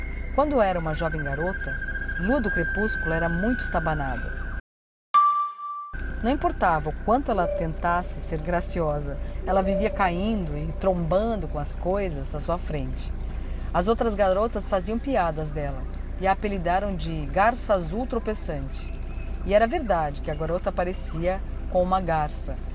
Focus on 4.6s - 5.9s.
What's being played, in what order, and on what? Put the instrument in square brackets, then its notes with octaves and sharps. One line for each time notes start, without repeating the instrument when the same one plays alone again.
[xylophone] D6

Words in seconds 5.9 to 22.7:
Não importava o quanto ela tentasse ser graciosa, ela vivia caindo e trombando com as coisas à sua frente. As outras garotas faziam piadas dela e a apelidaram de garça azul tropeçante. E era verdade que a garota parecia com uma garça,